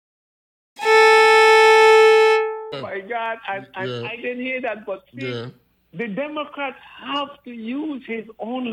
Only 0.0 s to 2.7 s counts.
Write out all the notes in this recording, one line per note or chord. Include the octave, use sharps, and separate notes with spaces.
A4 G#5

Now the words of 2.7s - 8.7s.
man. my God! And, and Yeah. I didn't hear that, but see, Yeah. the Democrats have to use his own